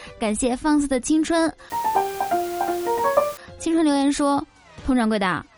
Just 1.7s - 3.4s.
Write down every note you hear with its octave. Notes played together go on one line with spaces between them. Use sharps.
A#5
A5
G4 G5
G5
F4 F5
G5
F4 F5
A#4 A#5
A#5
C#5 C#6
D5 D6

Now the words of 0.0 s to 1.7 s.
感谢放肆的青春，